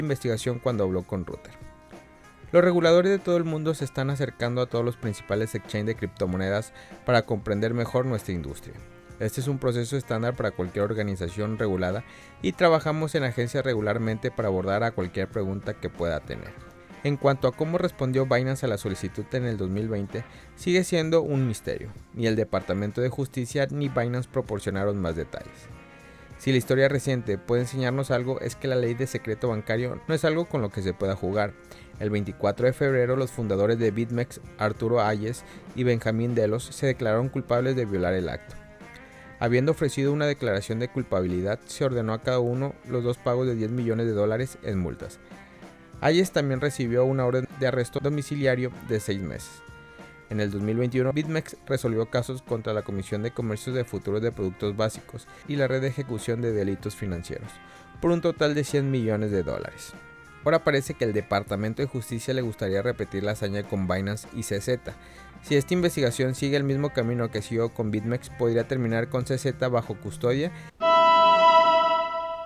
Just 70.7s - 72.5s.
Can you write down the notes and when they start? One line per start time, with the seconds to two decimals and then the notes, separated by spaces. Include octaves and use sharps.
70.82 E5 B5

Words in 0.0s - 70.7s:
investigación cuando habló con Router. Los reguladores de todo el mundo se están acercando a todos los principales exchanges de criptomonedas para comprender mejor nuestra industria. Este es un proceso estándar para cualquier organización regulada y trabajamos en agencias regularmente para abordar a cualquier pregunta que pueda tener. En cuanto a cómo respondió Binance a la solicitud en el 2020, sigue siendo un misterio. Ni el Departamento de Justicia ni Binance proporcionaron más detalles. Si la historia reciente puede enseñarnos algo es que la ley de secreto bancario no es algo con lo que se pueda jugar. El 24 de febrero los fundadores de BitMEX, Arturo Ayes y Benjamín Delos, se declararon culpables de violar el acto. Habiendo ofrecido una declaración de culpabilidad, se ordenó a cada uno los dos pagos de 10 millones de dólares en multas. Hayes también recibió una orden de arresto domiciliario de seis meses. En el 2021, BitMEX resolvió casos contra la Comisión de Comercio de Futuros de Productos Básicos y la Red de Ejecución de Delitos Financieros, por un total de 100 millones de dólares. Ahora parece que el Departamento de Justicia le gustaría repetir la hazaña con Binance y CZ. Si esta investigación sigue el mismo camino que siguió con BitMEX, podría terminar con CZ bajo custodia